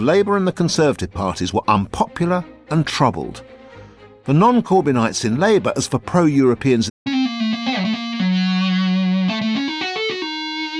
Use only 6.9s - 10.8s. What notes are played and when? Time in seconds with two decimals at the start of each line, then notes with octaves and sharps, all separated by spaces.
7.07 C#4
7.13 C4
7.25 A#3
7.40 A3
7.53 A#3
7.66 C4
7.78 F#3
7.85 A3
7.93 A#3
8.20 F#3
9.28 A3
9.41 A3
9.55 C#4
9.68 D#4
9.81 F#4
9.96 A4
10.09 F#4
10.22 D#4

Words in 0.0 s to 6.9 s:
Labour and the Conservative parties were unpopular and troubled. For non Corbynites in Labour, as for pro Europeans